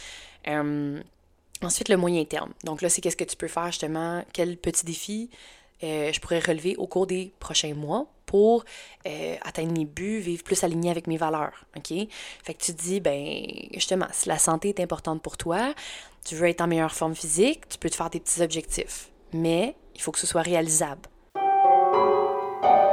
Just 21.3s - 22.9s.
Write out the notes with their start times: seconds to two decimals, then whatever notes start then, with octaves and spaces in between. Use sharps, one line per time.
21.35 G4 G5
21.64 F#3
21.93 G4 G#4 B5
22.63 D5 D#5 F#5 G5 A5 D#6